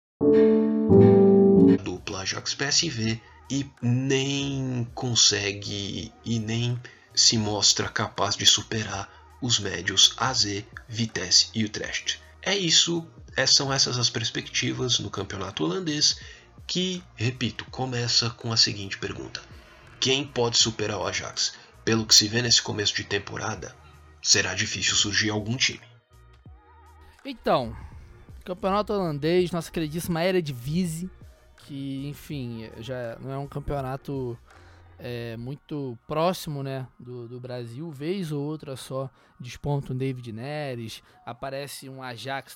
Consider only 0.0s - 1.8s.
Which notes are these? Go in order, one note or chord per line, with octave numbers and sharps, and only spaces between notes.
A3 D4 A4
A2 G3 B3 E4 G4
F#3 A3 C#4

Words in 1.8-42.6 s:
dupla Ajax-PSV e nem consegue e nem se mostra capaz de superar os médios AZ, Vitesse e Utrecht. É isso, são essas as perspectivas no campeonato holandês que, repito, começa com a seguinte pergunta: quem pode superar o Ajax? Pelo que se vê nesse começo de temporada, será difícil surgir algum time. Então, campeonato holandês, nossa queridíssima Vise, que enfim, já não é um campeonato é, muito próximo né, do, do Brasil, vez ou outra só desponta um David Neres, aparece um Ajax